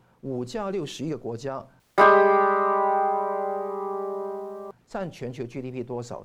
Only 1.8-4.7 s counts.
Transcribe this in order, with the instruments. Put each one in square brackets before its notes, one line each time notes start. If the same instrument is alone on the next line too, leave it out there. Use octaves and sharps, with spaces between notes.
[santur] G3 G#3 G4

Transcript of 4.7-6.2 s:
占全球 GDP 多少？